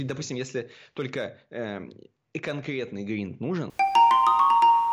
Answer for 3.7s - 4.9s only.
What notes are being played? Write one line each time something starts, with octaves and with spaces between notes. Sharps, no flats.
G5
A#5
C6
D#6
C#6
A#5
A#5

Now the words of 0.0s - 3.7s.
Или, допустим, если только э, конкретный гринд нужен.